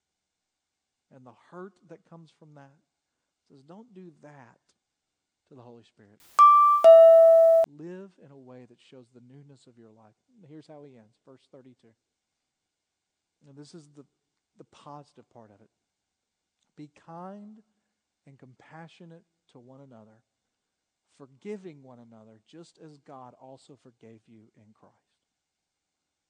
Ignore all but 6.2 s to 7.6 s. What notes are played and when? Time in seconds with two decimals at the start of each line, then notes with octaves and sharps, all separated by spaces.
6.39 D6
6.84 E5